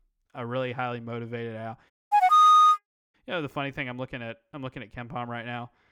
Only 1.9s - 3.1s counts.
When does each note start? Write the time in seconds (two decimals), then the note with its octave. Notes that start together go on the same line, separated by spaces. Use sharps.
2.12 G#5
2.21 F#5
2.30 D#6